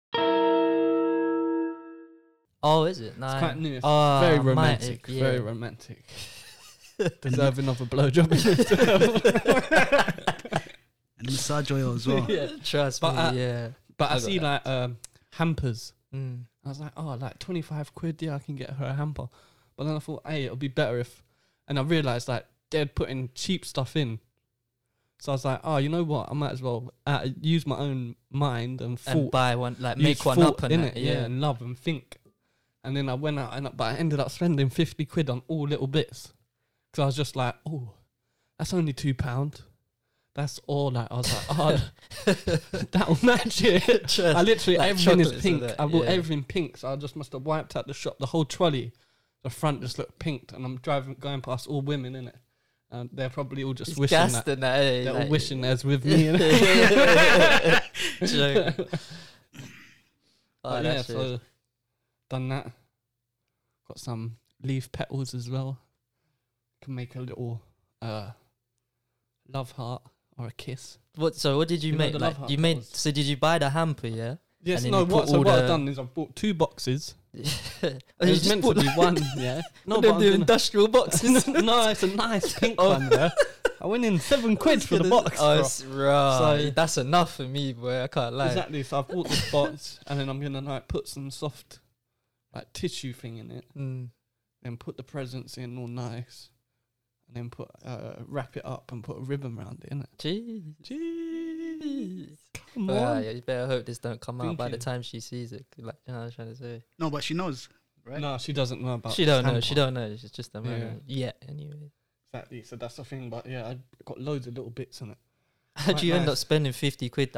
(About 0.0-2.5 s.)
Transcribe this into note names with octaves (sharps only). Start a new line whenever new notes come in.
E4 A#4